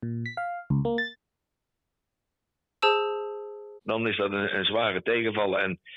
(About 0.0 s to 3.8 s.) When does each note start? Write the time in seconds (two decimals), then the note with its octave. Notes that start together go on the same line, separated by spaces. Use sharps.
0.03 A#2
0.26 B6
0.37 F5
0.70 C#2
0.85 A#3
0.98 A6
2.82 G#4 C5 A5 E6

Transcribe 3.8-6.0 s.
dan is dat een, een zware tegenvaller. En